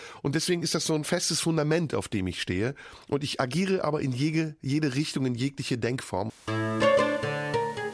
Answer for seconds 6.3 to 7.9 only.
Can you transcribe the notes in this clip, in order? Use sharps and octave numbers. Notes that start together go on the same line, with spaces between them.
A2 E4
D4 C5 C#5
D4 C5 D5
D3
A#4
G#4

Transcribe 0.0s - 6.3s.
Und deswegen ist das so ein festes Fundament, auf dem ich stehe. Und ich agiere aber in jede jede, Richtung, in jegliche Denkform.